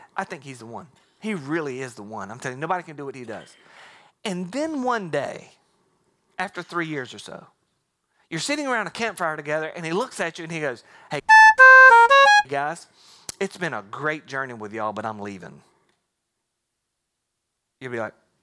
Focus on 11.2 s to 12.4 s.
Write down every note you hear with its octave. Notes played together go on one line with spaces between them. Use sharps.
A5
C5
A#4
C#5
G#5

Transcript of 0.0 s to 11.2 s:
I think he's the one. He really is the one. I'm telling you, nobody can do what he does. And then one day, after three years or so, you're sitting around a campfire together and he looks at you and he goes, Hey